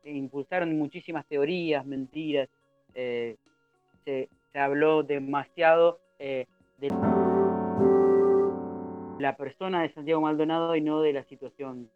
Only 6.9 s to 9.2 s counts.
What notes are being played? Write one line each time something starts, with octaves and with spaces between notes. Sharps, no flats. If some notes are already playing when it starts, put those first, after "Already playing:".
Already playing: G2 F#3 A3 C4
G2 F#3 A3 C4 A4
G4
F#4
G4
G2 F#3 A3 C4 G4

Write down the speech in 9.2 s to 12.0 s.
la persona de Santiago Maldonado y no de la situación